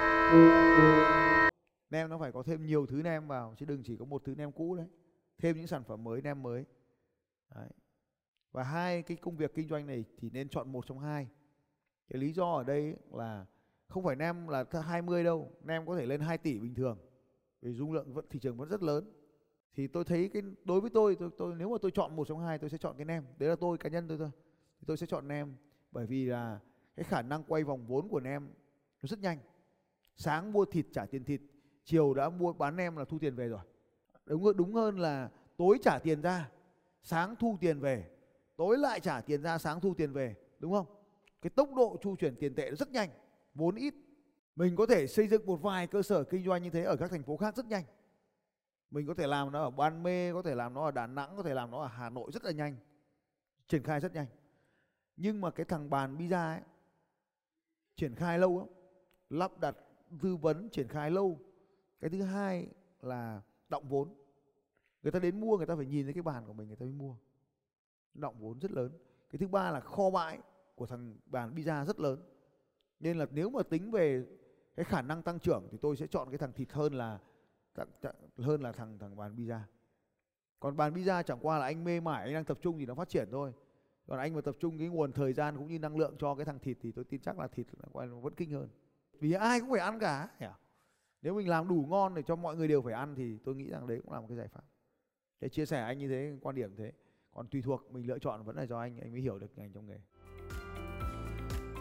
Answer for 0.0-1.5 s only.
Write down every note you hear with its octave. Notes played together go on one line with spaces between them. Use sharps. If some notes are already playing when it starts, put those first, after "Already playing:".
Already playing: E4 A4 C5 D#5
E3
D#3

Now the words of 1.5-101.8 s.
Nem nó phải có thêm nhiều thứ nem vào chứ đừng chỉ có một thứ nem cũ đấy. Thêm những sản phẩm mới nem mới. Đấy. và hai cái công việc kinh doanh này thì nên chọn một trong hai. Cái lý do ở đây là không phải nem là 20 đâu nem có thể lên 2 tỷ bình thường vì dung lượng vẫn thị trường vẫn rất lớn. Thì tôi thấy cái đối với tôi tôi, tôi nếu mà tôi chọn một trong hai tôi sẽ chọn cái nem. Đấy là tôi cá nhân tôi thôi thì tôi sẽ chọn nem, bởi vì là cái khả năng quay vòng vốn của nem nó rất nhanh. Sáng mua thịt trả tiền thịt, chiều đã mua bán nem là thu tiền về rồi. Đúng đúng hơn là tối trả tiền ra, sáng thu tiền về. Tối lại trả tiền ra, sáng thu tiền về, đúng không? Cái tốc độ chu chuyển tiền tệ rất nhanh, vốn ít. Mình có thể xây dựng một vài cơ sở kinh doanh như thế ở các thành phố khác rất nhanh. Mình có thể làm nó ở Ban Mê, có thể làm nó ở Đà Nẵng, có thể làm nó ở Hà Nội rất là nhanh, triển khai rất nhanh nhưng mà cái thằng bàn pizza ấy, triển khai lâu lắm. Lắp đặt tư vấn triển khai lâu. Cái thứ hai là động vốn. Người ta đến mua, người ta phải nhìn thấy cái bàn của mình, người ta mới mua. Động vốn rất lớn. Cái thứ ba là kho bãi của thằng bàn pizza rất lớn. Nên là nếu mà tính về cái khả năng tăng trưởng thì tôi sẽ chọn cái thằng thịt hơn là hơn là thằng thằng bàn pizza. Còn bàn pizza chẳng qua là anh mê mải, anh đang tập trung thì nó phát triển thôi còn anh mà tập trung cái nguồn thời gian cũng như năng lượng cho cái thằng thịt thì tôi tin chắc là thịt là vẫn kinh hơn. Vì ai cũng phải ăn cả nếu mình làm đủ ngon để cho mọi người đều phải ăn thì tôi nghĩ rằng đấy cũng là một cái giải pháp. Để chia sẻ anh như thế, quan điểm thế. Còn tùy thuộc, mình lựa chọn vẫn là do anh anh mới hiểu được ngành trong nghề.